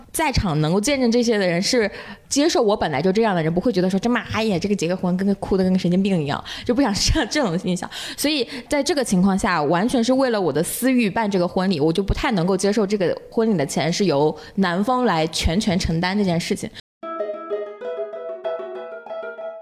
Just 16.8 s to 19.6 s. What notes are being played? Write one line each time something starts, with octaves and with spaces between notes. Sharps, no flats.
E4
G#4 D#5
E4
G#4 D#5
G#4
B4 E5
G#4
B4 E5
F#4
B4 E5 G#5
F#4
B4 E5 G#5
A#4
E5 G#5
A#4
E5 G#5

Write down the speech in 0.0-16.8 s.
在场能够见证这些的人是接受我本来就这样的人，不会觉得说这妈呀，这个结个婚跟个哭的跟个神经病一样，就不想上这种印象。所以在这个情况下，完全是为了我的私欲办这个婚礼，我就不太能够接受这个婚礼的钱是由男方来全权承担这件事情。